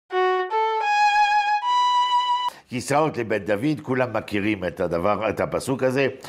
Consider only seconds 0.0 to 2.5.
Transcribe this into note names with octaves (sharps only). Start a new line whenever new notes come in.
F#4
A4
G#5
B5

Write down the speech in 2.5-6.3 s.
כיסאות לבית דוד, כולם מכירים את הדבר, את הפסוק הזה.